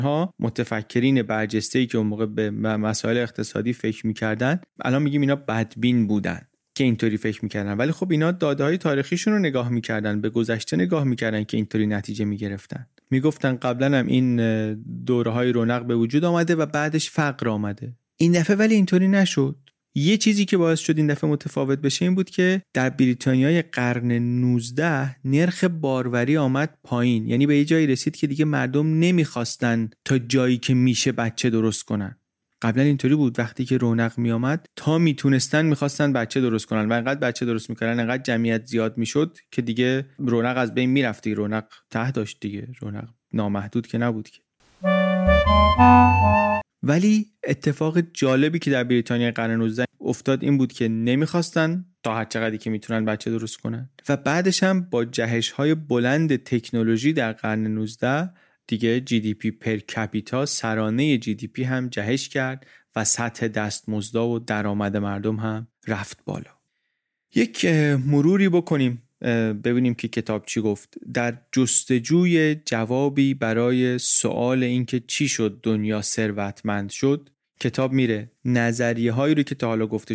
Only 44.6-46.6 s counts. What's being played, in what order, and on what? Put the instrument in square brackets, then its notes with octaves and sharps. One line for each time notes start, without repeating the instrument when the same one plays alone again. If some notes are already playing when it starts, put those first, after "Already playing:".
[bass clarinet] F#3 [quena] D5
[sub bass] D2 [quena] D5
[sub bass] D#2 [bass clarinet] G#3 [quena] C6
[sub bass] F#2 [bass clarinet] B3 [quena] A5
[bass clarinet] G#3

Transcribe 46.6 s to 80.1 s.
ولی اتفاق جالبی که در بریتانیا قرن 19 افتاد این بود که نمی‌خواستن تا هر چقدری که می‌تونن بچه درست کنن. و بعدش هم با جهش های بلند تکنولوژی در قرن 19 دیگه GDP per capita سرانه GDP هم جهش کرد و سطح دستمزدا و درآمد مردم هم رفت بالا. یک مروری بکنیم ببینیم که کتاب چی گفت. در جستجوی جوابی برای سوال اینکه چی شد دنیا ثروتمند شد کتاب میره. نظریه هایی رو که تا حالا گفته